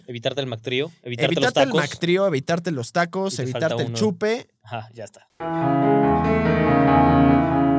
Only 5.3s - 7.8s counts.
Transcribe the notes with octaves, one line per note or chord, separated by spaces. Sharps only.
E3
C#3
G#3
E2
A3
D#3
C#3
E2
C#3
E3
C#3